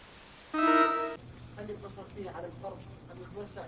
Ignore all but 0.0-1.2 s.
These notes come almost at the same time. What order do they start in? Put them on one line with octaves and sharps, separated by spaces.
D#4 E5 E4 A#4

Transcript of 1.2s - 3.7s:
هل يقتصر فيه على الفرض أم يتوسع